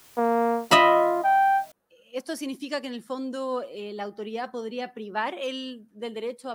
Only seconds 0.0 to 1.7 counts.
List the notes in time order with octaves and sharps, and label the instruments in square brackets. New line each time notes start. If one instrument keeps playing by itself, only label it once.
[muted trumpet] A#3
[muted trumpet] F4 [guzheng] D#5 E5 B5
[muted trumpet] G5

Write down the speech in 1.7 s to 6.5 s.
esto significa que en el fondo eh, la autoridad podría privar el, del derecho de